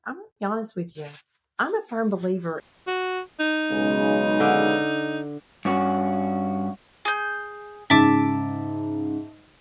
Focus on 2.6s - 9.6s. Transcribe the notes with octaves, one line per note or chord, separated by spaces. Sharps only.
F#4
D#4
B1 C#3 G#3
D3
G2 C#4 F#4
G#4 G6
G#2 C#3 E5 A5 D6